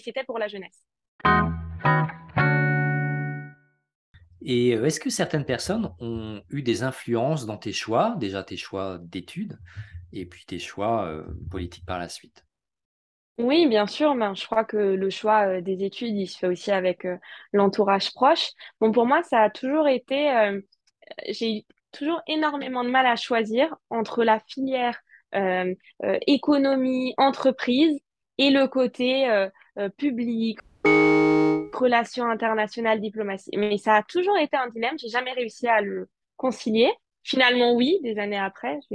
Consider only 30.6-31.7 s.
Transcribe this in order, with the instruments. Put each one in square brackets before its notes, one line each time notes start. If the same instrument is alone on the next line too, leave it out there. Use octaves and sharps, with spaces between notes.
[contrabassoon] D#3 [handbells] G#4 C#7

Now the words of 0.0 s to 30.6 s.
c'était pour la jeunesse. Et euh, est-ce que certaines personnes ont eu des influences dans tes choix, déjà tes choix d'études, et puis tes choix euh, politiques par la suite? Oui, bien sûr. Ben, je crois que le choix euh, des études, il se fait aussi avec l'entourage proche. Bon, pour moi, ça a toujours été, j'ai toujours énormément de mal à choisir entre la filière économie, entreprise et le côté euh, euh, public,